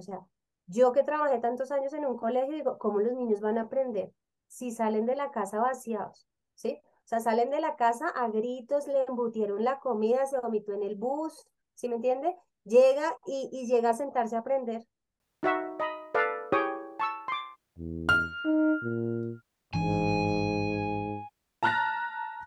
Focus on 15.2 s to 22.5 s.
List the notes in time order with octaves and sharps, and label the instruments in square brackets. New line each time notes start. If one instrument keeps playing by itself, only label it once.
[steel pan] D#4 F#4 E5 F#5
D#5 A#5 B5
A4 B4 D5 F5
E4 G4 G#4 C#5 G5 D#6
A5 C#6 E6
C6 D6
[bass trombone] E2
[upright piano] F6
[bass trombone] D#4
A#2
[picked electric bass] G1 E3 D4 [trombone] G#2 [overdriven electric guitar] G#5
[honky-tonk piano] A5 A#5 F6 F#6 A6 A#6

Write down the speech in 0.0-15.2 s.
O sea, yo que trabajé tantos años en un colegio, digo, ¿cómo los niños van a aprender si salen de la casa vaciados? ¿Sí? O sea, salen de la casa a gritos, le embutieron la comida, se vomitó en el bus, ¿sí me entiende? Llega y, y llega a sentarse a aprender.